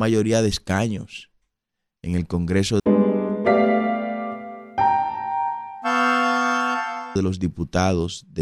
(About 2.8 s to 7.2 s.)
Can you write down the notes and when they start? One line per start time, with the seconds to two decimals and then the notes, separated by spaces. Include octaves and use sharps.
2.86 G3 G#3 B3 D4
3.45 A3 B3 G4 D5 F5 B6
4.78 G5 A5 A#5
5.85 B3 F5 A5 C#6 E6 G6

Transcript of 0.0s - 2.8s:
mayoría de escaños en el Congreso